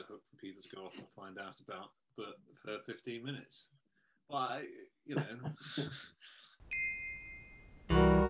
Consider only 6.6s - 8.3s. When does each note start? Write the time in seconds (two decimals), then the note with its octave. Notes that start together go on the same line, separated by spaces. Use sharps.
6.71 C7 D#7
7.90 C2 E3 G3 F#4 A#4